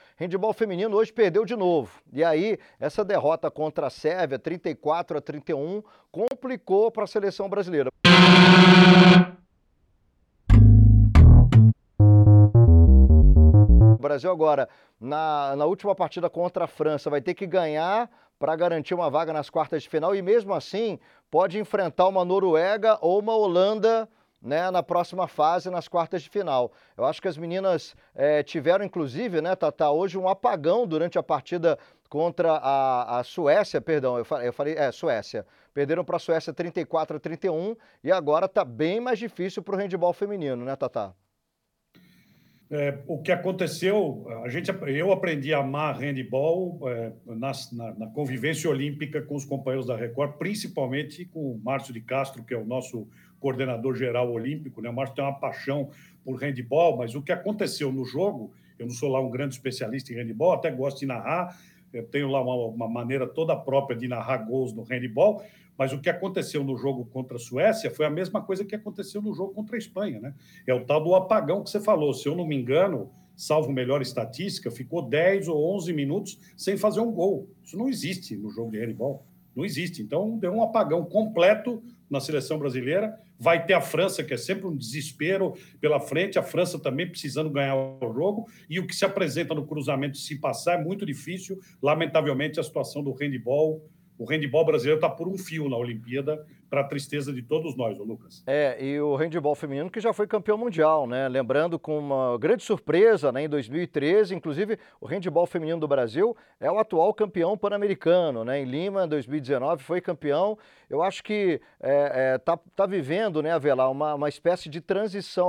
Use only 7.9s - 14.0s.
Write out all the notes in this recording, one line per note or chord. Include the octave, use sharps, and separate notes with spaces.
F3 F#3
G#1 A#3
D#1 D3
A2
G#2
G#2
A#2
E2
C2
D#2
G1
D#2
G#2
A#1
A2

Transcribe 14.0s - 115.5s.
O Brasil agora, na, na última partida contra a França, vai ter que ganhar para garantir uma vaga nas quartas de final e mesmo assim pode enfrentar uma Noruega ou uma Holanda né, na próxima fase, nas quartas de final. Eu acho que as meninas é, tiveram, inclusive, né, Tata, hoje um apagão durante a partida contra a, a Suécia, perdão, eu falei, eu falei é, Suécia. Perderam para a Suécia 34 a 31 e agora está bem mais difícil para o handebol feminino, né, Tata? É, o que aconteceu, a gente, eu aprendi a amar handball é, na, na, na, convivência olímpica com os companheiros da Record, principalmente com o Márcio de Castro, que é o nosso coordenador geral olímpico. Né? O Márcio tem uma paixão por handball, mas o que aconteceu no jogo, eu não sou lá um grande especialista em handball, até gosto de narrar, eu tenho lá uma, uma, maneira toda própria de narrar gols no handball, mas o que aconteceu no jogo contra a Suécia foi a mesma coisa que aconteceu no jogo contra a Espanha, né? É o tal do apagão que você falou. Se eu não me engano, salvo melhor estatística, ficou 10 ou 11 minutos sem fazer um gol. Isso não existe no jogo de handball. Não existe. Então, deu um apagão completo na seleção brasileira. Vai ter a França, que é sempre um desespero pela frente, a França também precisando ganhar o jogo. E o que se apresenta no cruzamento, se passar, é muito difícil. Lamentavelmente, a situação do handball o handball brasileiro está por um fio na Olimpíada, para a tristeza de todos nós, Lucas. É, e o handball feminino que já foi campeão mundial, né? Lembrando com uma grande surpresa, né, em 2013, inclusive o handball feminino do Brasil é o atual campeão pan-americano, né? Em Lima, 2019, foi campeão. Eu acho que é, é, tá, tá vivendo, né, Avelar, uma, uma espécie de transição